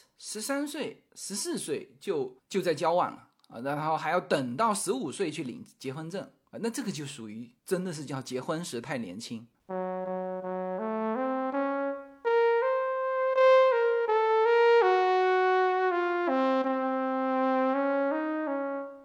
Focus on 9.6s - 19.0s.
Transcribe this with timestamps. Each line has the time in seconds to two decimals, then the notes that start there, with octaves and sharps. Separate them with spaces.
9.69 F#3
10.06 F#3
10.42 F#3
10.79 A3
11.16 C4
11.52 C#4
12.25 A#4
12.62 C5
13.36 C5
13.72 A#4
14.08 A4
14.45 A#4
14.82 F#4
15.91 F4
16.29 C4
16.64 C4
17.74 C#4
18.11 D#4
18.47 C#4